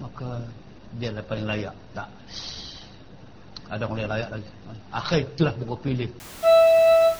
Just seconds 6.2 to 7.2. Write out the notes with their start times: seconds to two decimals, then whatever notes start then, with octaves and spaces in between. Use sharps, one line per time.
6.43 E5